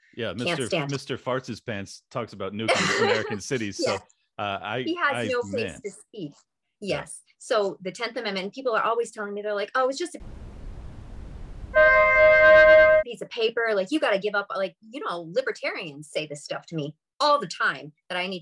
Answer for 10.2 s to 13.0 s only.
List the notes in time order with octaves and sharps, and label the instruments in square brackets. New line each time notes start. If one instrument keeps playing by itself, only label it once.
[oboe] C5 [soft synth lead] D#5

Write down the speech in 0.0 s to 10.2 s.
Yeah, Mr. Mr. Farts' pants talks about nuking American cities. So uh, I He has I, no place man. to speak. Yes. So the 10th Amendment, people are always telling me, they're like, oh, it's just a